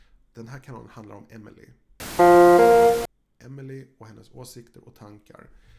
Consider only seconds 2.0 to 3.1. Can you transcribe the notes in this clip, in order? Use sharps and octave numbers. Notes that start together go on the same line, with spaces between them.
F3
A#3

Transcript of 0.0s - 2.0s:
Den här kanalen handlar om Emily.